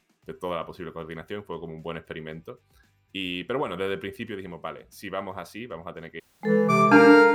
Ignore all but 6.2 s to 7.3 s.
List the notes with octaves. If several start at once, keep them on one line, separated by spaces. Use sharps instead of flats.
E3 G#3 A4
C3 D6
D4 A#4 F5 A5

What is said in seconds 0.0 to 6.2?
de, toda la posible coordinación. Fue como un buen experimento. Y, pero bueno, desde el principio dijimos, vale, si vamos así, vamos a tener que